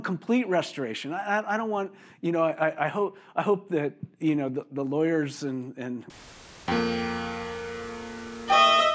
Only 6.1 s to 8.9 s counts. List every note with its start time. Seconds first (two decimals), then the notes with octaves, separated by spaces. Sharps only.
6.68 F2 A#3 G5
8.50 D#5 E5 G5 C#6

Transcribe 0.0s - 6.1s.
complete restoration. I, I, don't want, you know, I, I, hope, I hope that, you know, the, the, lawyers and, and